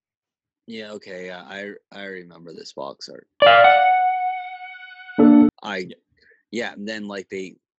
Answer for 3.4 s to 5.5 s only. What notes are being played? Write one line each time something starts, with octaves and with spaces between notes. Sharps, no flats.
D5 F5
F#5
A#3 D4 A4